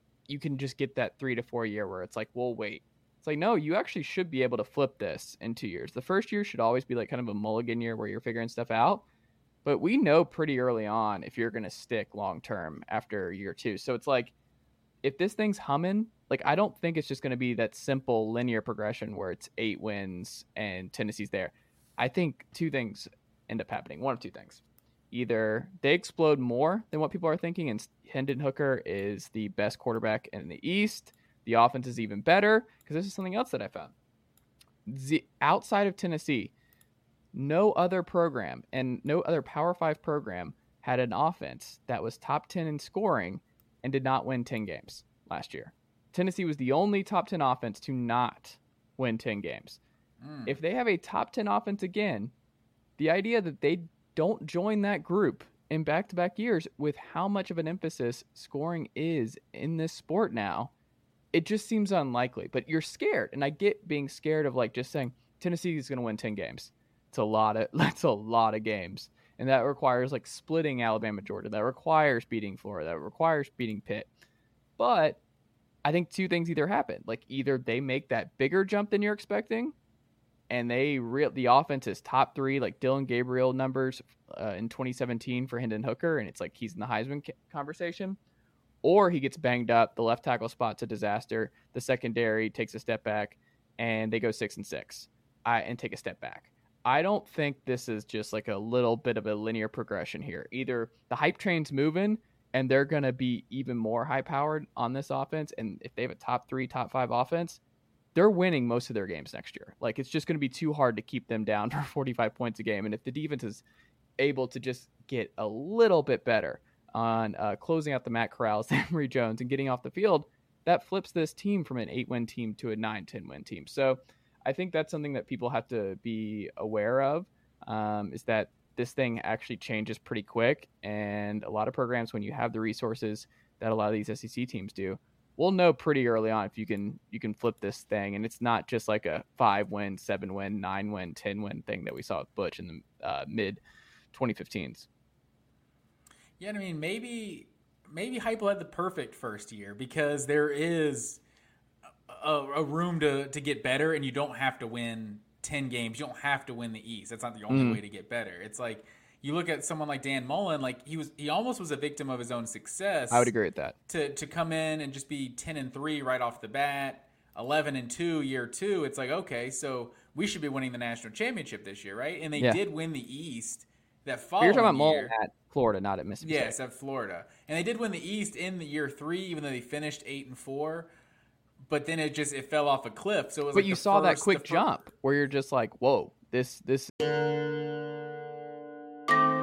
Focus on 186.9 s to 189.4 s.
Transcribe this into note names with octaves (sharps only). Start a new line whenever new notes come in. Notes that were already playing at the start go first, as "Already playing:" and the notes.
D3 A#4
D#3 A3 C4 D6 A#6